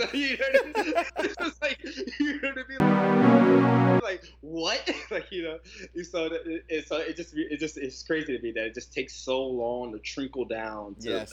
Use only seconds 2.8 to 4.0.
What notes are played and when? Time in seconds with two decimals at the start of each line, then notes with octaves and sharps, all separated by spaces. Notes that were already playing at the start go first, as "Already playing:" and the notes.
Already playing: D#3 G3 B3
3.20 B2 F#3 A#3 C#4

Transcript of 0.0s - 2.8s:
you know I mean? it's like you know what I mean?